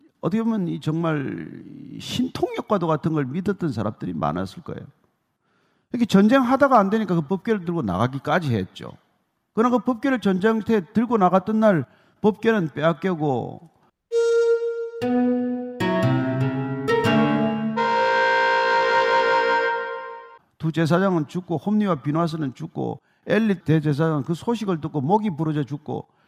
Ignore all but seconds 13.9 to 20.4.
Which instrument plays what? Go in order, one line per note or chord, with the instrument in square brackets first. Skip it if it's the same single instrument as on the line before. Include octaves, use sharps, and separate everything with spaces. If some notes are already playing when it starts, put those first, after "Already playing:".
[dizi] A#4
[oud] B3
F#3 E4
C3
C#3
A4 A#4
D3 A3 C#4
[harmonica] A#4 C5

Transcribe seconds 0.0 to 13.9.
어떻게 보면 이 정말 신통력과도 같은 걸 믿었던 사람들이 많았을 거예요. 이렇게 전쟁하다가 안 되니까 그 법계를 들고 나가기까지 했죠. 그러나 그 법계를 전쟁터에 들고 나갔던 날 법계는 빼앗겨고